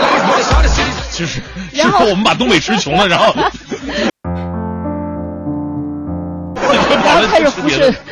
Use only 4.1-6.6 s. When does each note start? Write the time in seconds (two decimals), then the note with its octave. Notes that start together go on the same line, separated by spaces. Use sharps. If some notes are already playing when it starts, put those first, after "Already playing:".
4.24 F2
4.54 A3
4.84 D4
5.16 F2
5.46 D3
5.76 D3
6.07 F2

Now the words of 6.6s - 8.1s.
后 开始辐射